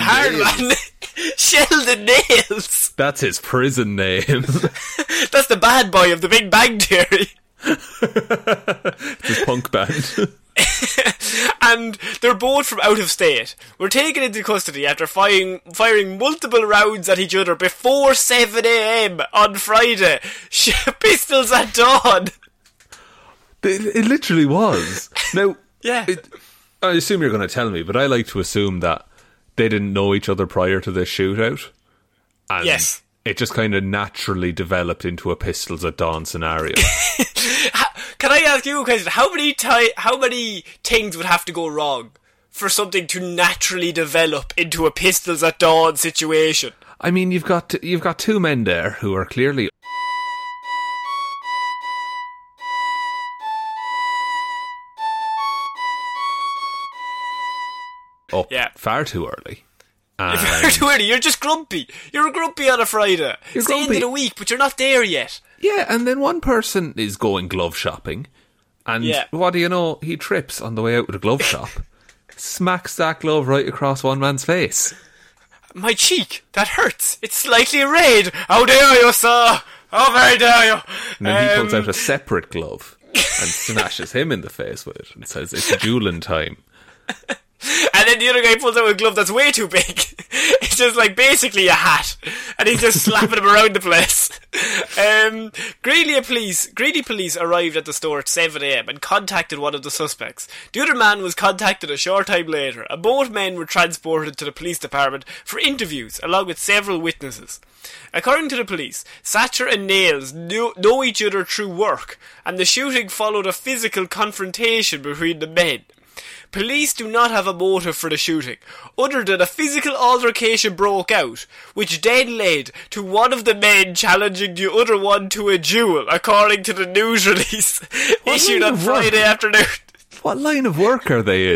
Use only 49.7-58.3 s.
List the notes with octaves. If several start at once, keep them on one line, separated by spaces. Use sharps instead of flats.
B5
B5
C#6
B5
B5
B5
A5
B5
A5
C#6
B5
C#6
C#6
B5